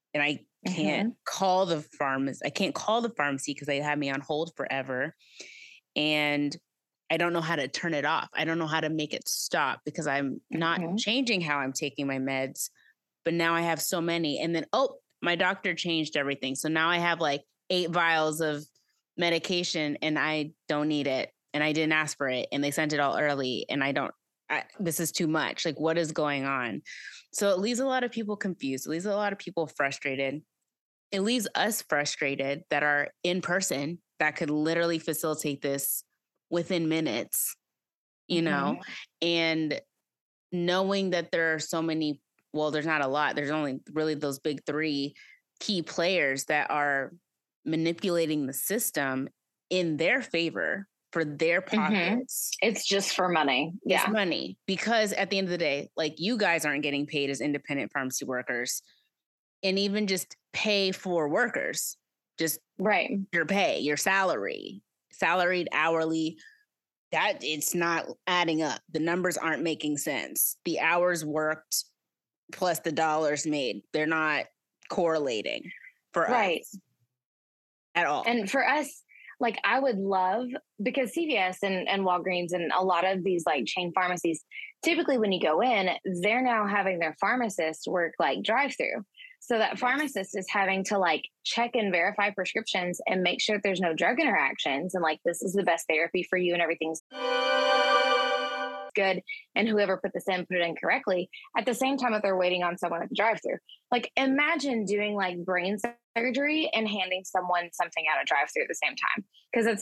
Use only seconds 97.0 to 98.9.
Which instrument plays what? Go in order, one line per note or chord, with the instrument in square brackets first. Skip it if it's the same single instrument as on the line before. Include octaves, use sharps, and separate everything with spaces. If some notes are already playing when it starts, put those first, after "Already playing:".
[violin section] C4 B4 D5 D6 F#6 G6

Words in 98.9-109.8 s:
good. And whoever put this in put it in correctly at the same time that they're waiting on someone at the drive through. Like imagine doing like brain surgery and handing someone something out of drive through at the same time because it's